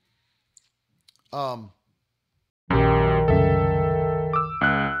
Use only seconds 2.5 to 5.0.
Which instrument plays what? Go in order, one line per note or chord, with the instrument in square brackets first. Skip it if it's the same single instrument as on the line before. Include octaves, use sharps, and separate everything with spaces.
[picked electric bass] A#1 F#3 [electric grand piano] F#2 G4 [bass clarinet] D#3
[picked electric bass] C2 F#2 C#3 [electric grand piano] A4 E5
[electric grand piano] D6 E6
C#2 F#6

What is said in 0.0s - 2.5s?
Um,